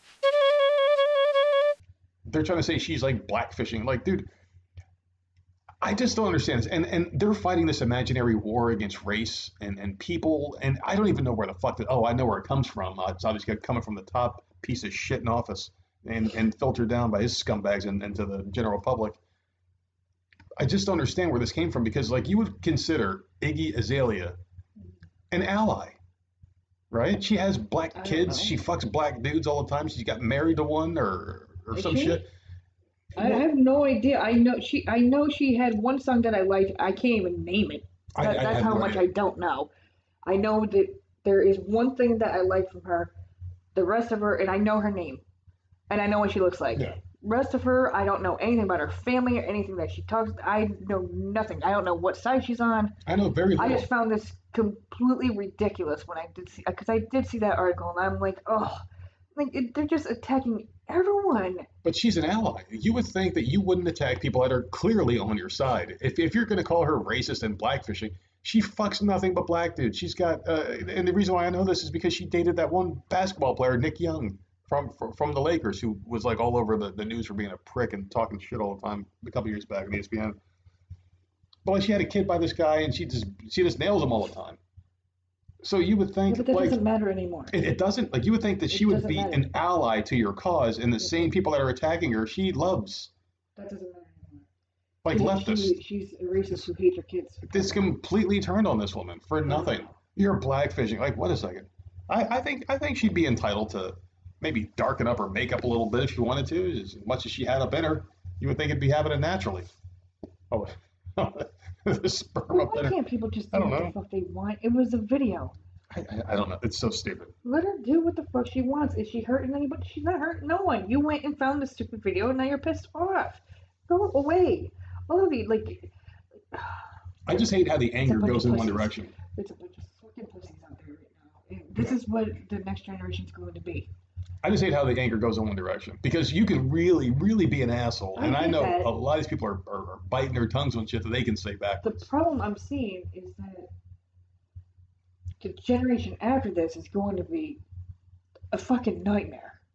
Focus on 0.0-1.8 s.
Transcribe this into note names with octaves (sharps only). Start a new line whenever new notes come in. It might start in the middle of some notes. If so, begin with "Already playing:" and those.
C#5
D5
C#5
D5
C#5
D5
C#5
D5
C#5
D5
C#5
D5
C#5
D5
C#5
D5